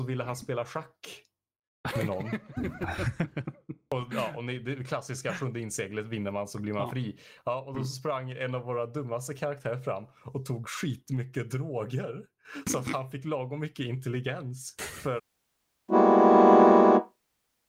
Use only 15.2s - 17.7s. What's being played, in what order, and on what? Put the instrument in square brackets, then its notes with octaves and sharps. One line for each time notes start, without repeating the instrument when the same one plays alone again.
[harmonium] G3 G#3 A#3 B3 E4 F#4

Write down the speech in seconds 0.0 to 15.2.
ville han spela schack med någon. och, ja, och det klassiska sjunde inseglet vinner man så blir man Ja. fri. Ja, och då sprang en av våra dummaste karaktärer fram och tog skitmycket droger. Så att han fick lagom mycket intelligens för